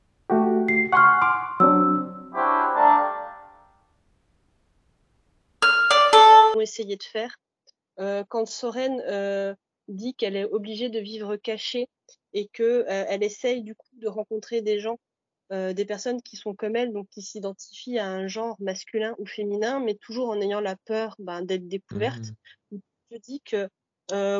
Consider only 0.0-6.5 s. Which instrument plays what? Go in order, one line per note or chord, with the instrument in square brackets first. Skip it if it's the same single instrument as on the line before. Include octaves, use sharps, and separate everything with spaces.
[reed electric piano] A3 F#4 G4
[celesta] C7
[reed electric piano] F#5 G#5 C6 [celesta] C#6 F6
[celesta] C6 [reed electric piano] D6
[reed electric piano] F#3 C4 D4 [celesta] E6
[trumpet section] C#4 D4 E4 F#4 G4 C5
G3 A3 D4 F5 A5 A#5
[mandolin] F6
D5
A4